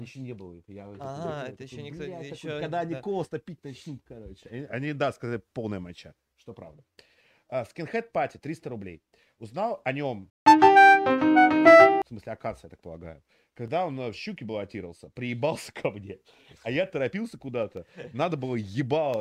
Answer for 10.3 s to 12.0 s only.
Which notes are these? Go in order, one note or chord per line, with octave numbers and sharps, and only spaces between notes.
D#4 A5
G4 A5
G5
C4
D#4
F#5
D#4
E4 E5
G4